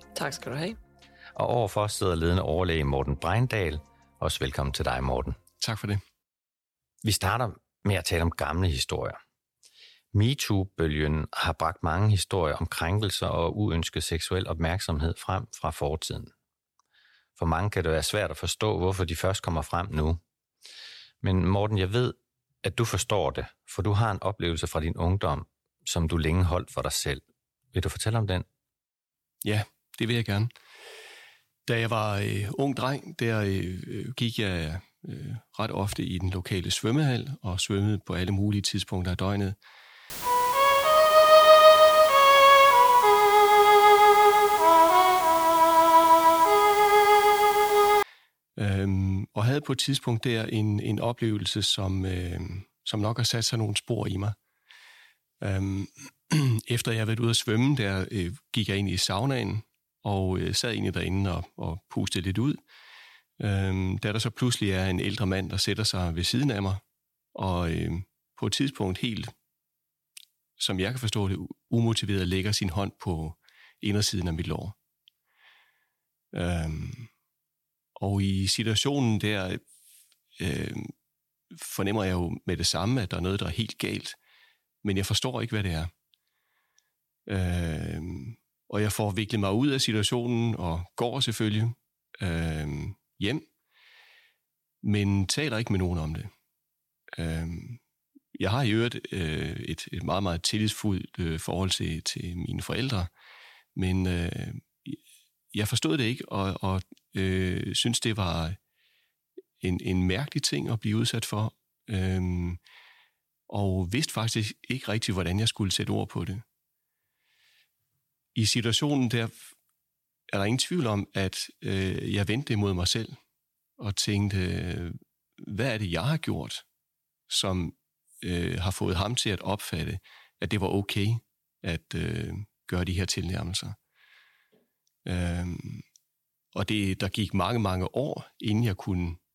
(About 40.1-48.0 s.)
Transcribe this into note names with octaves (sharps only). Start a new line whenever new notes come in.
B4
C#5
D#5
C#5
B4
G#4
E4
F#4
E4
G#4
G#4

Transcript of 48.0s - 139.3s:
Øhm, og havde på et tidspunkt der en, en oplevelse, som, øh, som nok har sat sig nogle spor i mig. Øhm, efter jeg havde været ude at svømme, der øh, gik jeg ind i saunaen, og øh, sad egentlig derinde og, og pustede lidt ud. Øhm, da der så pludselig er en ældre mand, der sætter sig ved siden af mig, og øh, på et tidspunkt helt, som jeg kan forstå det, umotiveret lægger sin hånd på indersiden af mit lår. Øhm, og i situationen der øh, fornemmer jeg jo med det samme, at der er noget, der er helt galt, men jeg forstår ikke, hvad det er. Øh, og jeg får viklet mig ud af situationen og går selvfølgelig øh, hjem, men taler ikke med nogen om det. Øh, jeg har i øvrigt øh, et, et meget, meget tillidsfuldt øh, forhold til, til mine forældre, men øh, jeg forstod det ikke, og, og øh, synes, det var en, en mærkelig ting at blive udsat for, øh, og vidste faktisk ikke rigtigt, hvordan jeg skulle sætte ord på det i situationen der er der ingen tvivl om, at øh, jeg vendte imod mig selv og tænkte, hvad er det, jeg har gjort, som øh, har fået ham til at opfatte, at det var okay at øh, gøre de her tilnærmelser. Øh, og det, der gik mange, mange år, inden jeg kunne